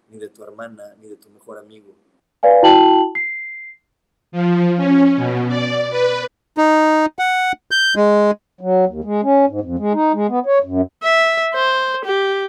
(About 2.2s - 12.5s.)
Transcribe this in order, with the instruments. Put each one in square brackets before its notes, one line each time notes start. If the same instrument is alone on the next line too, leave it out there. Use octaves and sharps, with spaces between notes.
[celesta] B4 D5 F5 G#5
E4 F#4 G5 A5 F#7
C7
[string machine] F3
C#4
B2
D5
B4
[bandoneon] D#4
F#5
G6
G#3
[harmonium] F#3
D#2
G#3
C#4
G#2
F2
G#3
D#4
G#3
B3
C#5
F#2
[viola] E5
C5
G4